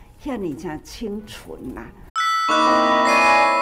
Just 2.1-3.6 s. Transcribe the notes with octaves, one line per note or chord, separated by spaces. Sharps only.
E6 F#6 B6
A#3 D#4 D#5 B5 C#6 D6 F#6
C4 E4
C#5 D5 G#5 B5 A#6 C7 D#7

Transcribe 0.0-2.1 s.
像你这样清纯呐，